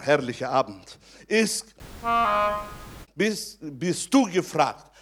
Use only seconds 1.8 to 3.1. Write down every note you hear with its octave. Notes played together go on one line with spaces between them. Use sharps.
A#3
G#3